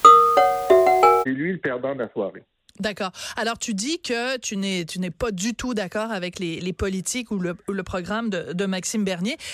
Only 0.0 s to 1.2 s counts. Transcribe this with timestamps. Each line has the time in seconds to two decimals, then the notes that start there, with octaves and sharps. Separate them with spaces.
0.05 A#4 D#6
0.37 C#5 F#5
0.70 F#4 E5
0.87 F#5
1.03 A#4 G#5